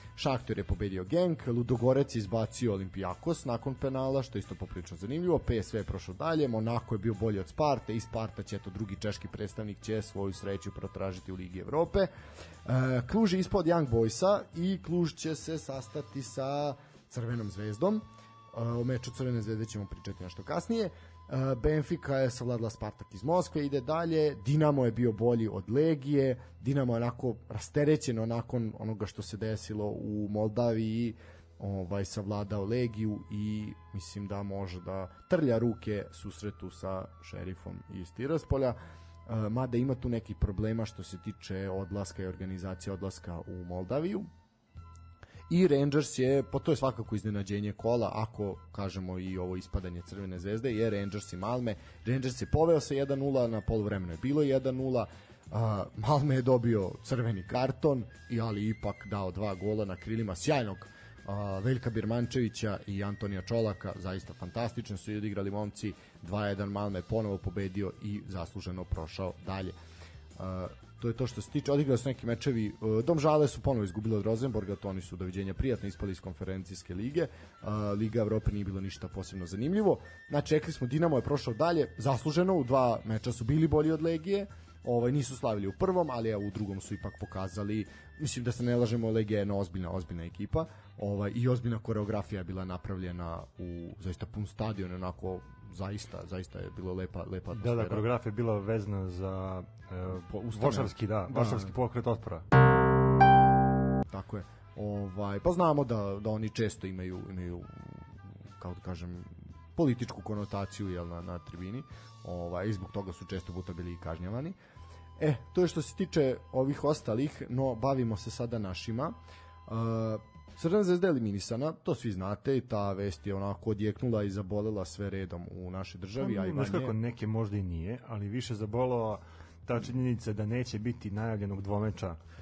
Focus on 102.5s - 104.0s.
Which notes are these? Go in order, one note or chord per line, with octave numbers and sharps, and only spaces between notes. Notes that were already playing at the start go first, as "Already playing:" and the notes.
C2
G5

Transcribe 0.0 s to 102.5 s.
Šaktor je pobedio Genk, Ludogorec izbacio Olimpijakos nakon penala, što je isto poprilično zanimljivo. PSV je prošao dalje, Monako je bio bolji od Sparte i Sparta će to drugi češki predstavnik će svoju sreću protražiti u Ligi Evrope. E, Kluž je ispod Young Boysa i Kluž će se sastati sa Crvenom zvezdom. E, o meču Crvene zvezde ćemo pričati nešto kasnije. Uh, Benfica je savladala Spartak iz Moskve, ide dalje, Dinamo je bio bolji od Legije, Dinamo je onako rasterećeno nakon onoga što se desilo u Moldaviji, ovaj savladao Legiju i mislim da može da trlja ruke susretu sa šerifom iz Tiraspolja. Uh, mada ima tu nekih problema što se tiče odlaska i organizacije odlaska u Moldaviju, i Rangers je, po pa to je svakako iznenađenje kola, ako kažemo i ovo ispadanje Crvene zvezde, je Rangers i Malme. Rangers je poveo sa 1-0, na poluvremenu je bilo 1-0, Uh, Malme je dobio crveni karton i ali ipak dao dva gola na krilima sjajnog uh, Veljka Birmančevića i Antonija Čolaka, zaista fantastično su odigrali momci, 2-1 Malme ponovo pobedio i zasluženo prošao dalje. To je to što se tiče, odigrali su neki mečevi, uh, Dom Žale su ponovo izgubili od Rosenborga, to oni su doviđenja prijatno ispali iz konferencijske lige, uh, Liga Evrope nije bilo ništa posebno zanimljivo, znači rekli smo Dinamo je prošao dalje, zasluženo, u dva meča su bili bolji od Legije, ovaj nisu slavili u prvom, ali evo u drugom su ipak pokazali, mislim da se ne lažemo, Legija je jedna ozbiljna, ozbiljna ekipa, ovaj i ozbiljna koreografija je bila napravljena u zaista pun stadion, onako zaista zaista je bilo lepa lepa atmosfera. Da, da, koreografija je bila vezana za e, vošarski, da, da, vošarski pokret otpora.